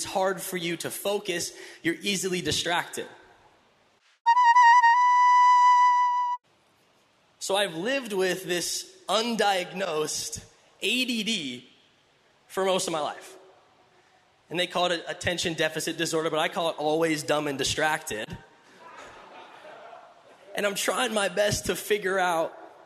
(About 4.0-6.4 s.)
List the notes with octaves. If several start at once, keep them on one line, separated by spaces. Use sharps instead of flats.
A#5
B5
A#5
B5
A#5
B5
A#5
B5